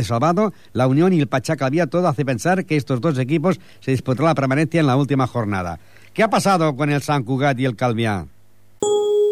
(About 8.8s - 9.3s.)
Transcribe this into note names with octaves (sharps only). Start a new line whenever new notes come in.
G#4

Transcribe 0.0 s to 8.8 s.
salvado, la Unión y el Pachá Calviá. Todo hace pensar que estos dos equipos se disputará la permanencia en la última jornada. ¿Qué ha pasado con el San Cugat y el Calviá?